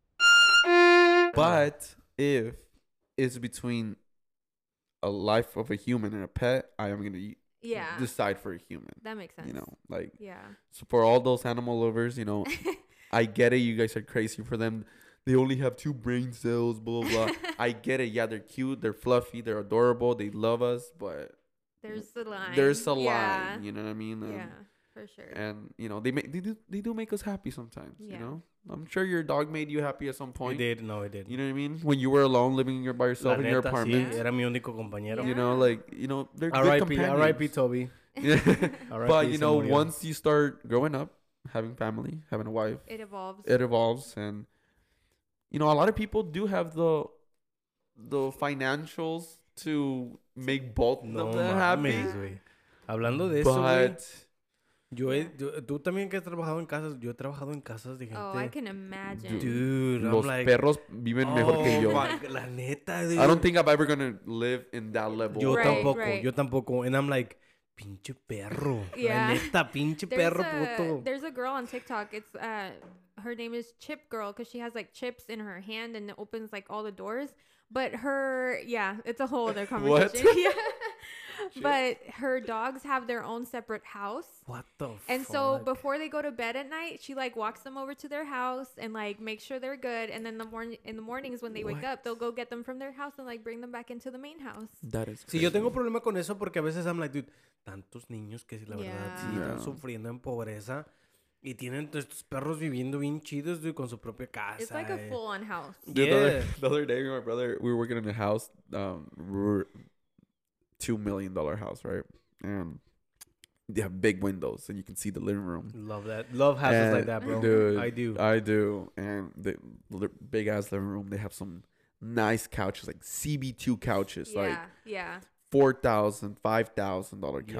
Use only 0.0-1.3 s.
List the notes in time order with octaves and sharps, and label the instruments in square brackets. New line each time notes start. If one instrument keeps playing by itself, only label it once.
[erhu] F6
F4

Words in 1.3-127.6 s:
But if it's between a life of a human and a pet, I am gonna yeah, decide for a human. that makes sense. You know, like yeah, so for all those animal lovers, you know, I get it. You guys are crazy for them. They only have two brain cells. Blah blah. blah. I get it. Yeah, they're cute. They're fluffy. They're adorable. They love us. But there's the line. there's a yeah. line. You know what I mean? And, yeah, um, for sure. And you know they make they do they do make us happy sometimes. Yeah. You know, I'm sure your dog made you happy at some It point. did, no, it did. You know what I mean? When you were alone, living your by La yourself in your neta, sí, apartment. era mi único compañero. You know, like you know, they're good R.I.P. companions. R.I.P. Toby. Yeah. R.I.P. but you know, once you start growing up, having family, having a wife, it evolves. it evolves, and you know, a lot of people do have the the financials to make both No of them happy. Hablando de eso. But Yo he, yo- tú también que has trabajado en casas, yo he trabajado en casas de gente. oh, I can imagine. Dude, I'm los like, perros viven mejor que oh yo. my- la neta, dude. I don't think I'm ever gonna live in that level. Yo Right, tampoco, right. yo tampoco. And I'm like, pinche perro. Yeah. La neta, pinche There's perro a, puto. there's a girl on TikTok. It's uh her name is Chip Girl because she has like chips in her hand and it opens like all the doors. But her yeah, it's a whole other What? conversation. yeah. But her dogs have their own separate house. What the And so before they go to bed at night, she like walks them over to their house and like makes sure they're good. And then the morning in the mornings when they wake up, they'll go get them from their house and like bring them back into the main house. That is. Sí, yo tengo problema con eso porque a veces I'm like, dude, tantos niños que sí, la verdad, sí, Yeah. están Yeah. sufriendo en pobreza y tienen todos estos perros viviendo bien chidos, dude, con su propia casa. It's like a eh. full on house. Dude, the, other, Yeah. the other day, my brother, we were working in a house, um, two million dollar house, right? And they have big windows, and you can see the living room. Love that. Love houses And, like that, bro. Dude, I do. I do. And the big ass living room, they have some nice couches, like CB2 couches, like Yeah, yeah. four thousand, five thousand dollar Yep.